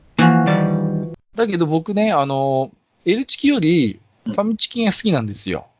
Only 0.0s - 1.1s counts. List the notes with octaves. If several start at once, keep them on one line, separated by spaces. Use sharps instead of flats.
E3 F3 A#3 F#4
D#3 G3 D5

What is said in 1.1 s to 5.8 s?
だけど僕ね、あのー L チキよりうんファミチキが好きなんですよ。